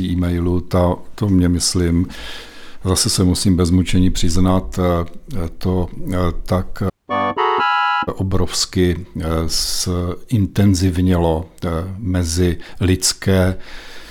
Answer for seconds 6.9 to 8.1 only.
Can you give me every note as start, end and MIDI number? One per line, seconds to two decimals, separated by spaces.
7.10 7.30 43
7.10 7.30 59
7.10 7.30 74
7.10 7.30 85
7.37 7.59 66
7.37 7.59 68
7.37 7.59 69
7.37 7.59 82
7.37 7.59 83
7.59 8.02 80
7.59 8.02 83
7.59 8.02 88
7.59 8.02 89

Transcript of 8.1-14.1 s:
obrovsky zintenzivnělo mezi lidské